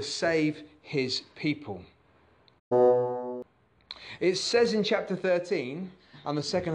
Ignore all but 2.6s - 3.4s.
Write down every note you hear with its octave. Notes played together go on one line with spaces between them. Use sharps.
B2